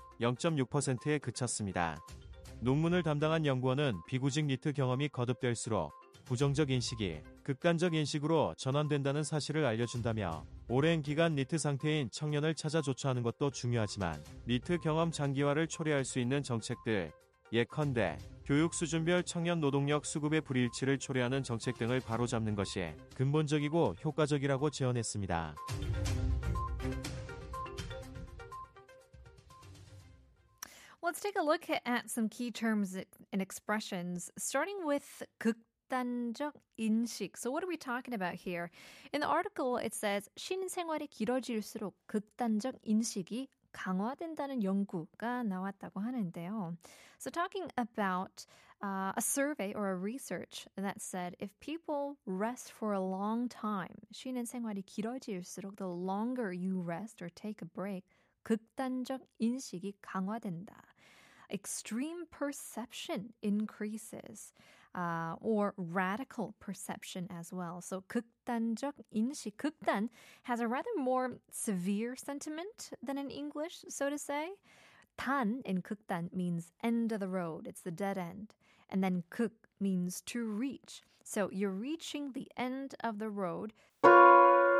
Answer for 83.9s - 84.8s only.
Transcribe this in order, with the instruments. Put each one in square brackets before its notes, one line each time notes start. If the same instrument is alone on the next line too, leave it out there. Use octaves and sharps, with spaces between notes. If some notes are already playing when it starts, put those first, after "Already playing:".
[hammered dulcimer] F4 B4 C#5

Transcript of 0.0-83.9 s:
0.6%에 그쳤습니다. 논문을 담당한 연구원은 비구직 니트 경험이 거듭될수록 부정적 인식이 극단적 인식으로 전환된다는 사실을 알려준다며 오랜 기간 니트 상태인 청년을 찾아 조처하는 것도 중요하지만 니트 경험 장기화를 초래할 수 있는 정책들 예컨대 교육 수준별 청년 노동력 수급의 불일치를 초래하는 정책 등을 바로잡는 것이 근본적이고 효과적이라고 제언했습니다. Let's take a look at some key terms and expressions, starting with 극 단적 인식. So what are we talking about here? In the article, it says 쉬는 생활이 길어질수록 극단적 인식이 강화된다는 연구가 나왔다고 하는데요. So talking about uh, a survey or a research that said if people rest for a long time, 쉬는 생활이 길어질수록 the longer you rest or take a break, 극단적 인식이 강화된다. extreme perception increases. Uh, or radical perception as well. So 극단적 인식, 극단 has a rather more severe sentiment than in English, so to say. 단 in 극단 means end of the road. It's the dead end. And then 극 means to reach. So you're reaching the end of the road